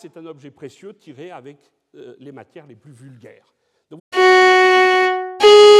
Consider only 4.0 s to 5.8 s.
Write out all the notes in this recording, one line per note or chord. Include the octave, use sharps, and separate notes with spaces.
F#4
G#4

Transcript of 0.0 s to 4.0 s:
est un objet précieux tiré avec les matières les plus vulgaires. Donc